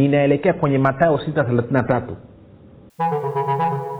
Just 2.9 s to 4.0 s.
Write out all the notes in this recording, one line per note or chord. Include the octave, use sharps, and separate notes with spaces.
E3
D3
C#3
C#3
C#3
E3
C#3